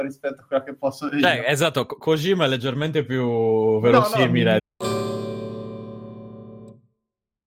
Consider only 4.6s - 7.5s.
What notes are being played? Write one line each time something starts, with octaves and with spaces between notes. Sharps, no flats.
B1 A2 D3 G4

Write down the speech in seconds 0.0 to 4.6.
rispetto a quella che posso io Cioè, esatto, Kojima è leggermente più No, no, verosimile.